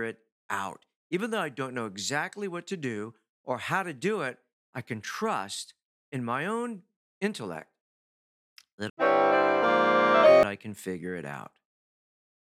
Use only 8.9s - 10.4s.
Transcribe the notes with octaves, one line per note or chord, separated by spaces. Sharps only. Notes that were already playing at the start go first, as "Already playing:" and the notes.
G2 D3 G3 C4 E4 B4 C#5
C5 D5
G#2 F3 A#3
E5
C3 F3 C#5 D#5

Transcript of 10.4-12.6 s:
I can figure it out.